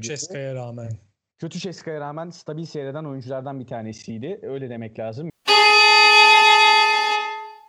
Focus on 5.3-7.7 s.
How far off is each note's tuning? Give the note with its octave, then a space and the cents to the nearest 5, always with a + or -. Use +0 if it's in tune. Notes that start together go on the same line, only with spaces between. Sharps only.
G#4 +20 A5 +0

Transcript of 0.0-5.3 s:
Kötü Ceska'ya rağmen. Kötü Ceska'ya rağmen stabil seyreden oyunculardan bir tanesiydi. Öyle demek lazım.